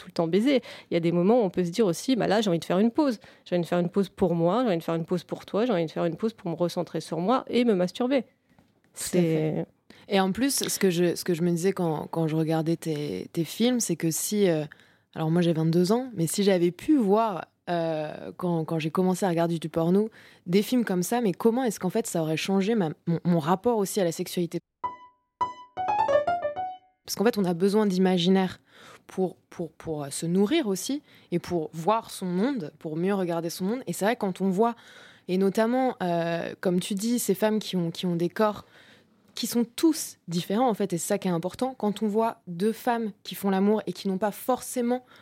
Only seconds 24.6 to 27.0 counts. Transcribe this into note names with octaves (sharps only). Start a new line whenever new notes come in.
B5
B5
F#5
G#5
A5
C#5
D5
F5
D5
F#5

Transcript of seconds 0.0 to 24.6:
tout le temps baiser. Il y a des moments où on peut se dire aussi, bah là, j'ai envie de faire une pause. J'ai envie de faire une pause pour moi, j'ai envie de faire une pause pour toi, j'ai envie de faire une pause pour me recentrer sur moi et me masturber. C'est Et en plus, ce que je, ce que je me disais quand, quand je regardais tes, tes films, c'est que si. euh, alors, moi, j'ai 22 ans, mais si j'avais pu voir, euh, quand, quand j'ai commencé à regarder du porno, des films comme ça, mais comment est-ce qu'en fait ça aurait changé ma- mon, rapport aussi à la sexualité?